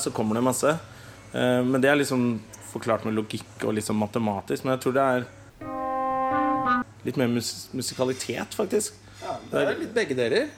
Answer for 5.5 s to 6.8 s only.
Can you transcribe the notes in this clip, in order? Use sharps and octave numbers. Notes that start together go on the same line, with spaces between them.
C4 D#4
D4
B3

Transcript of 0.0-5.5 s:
Så kommer det masse. Eh, men det er liksom forklart med logikk og liksom matematisk. Men jeg tror det er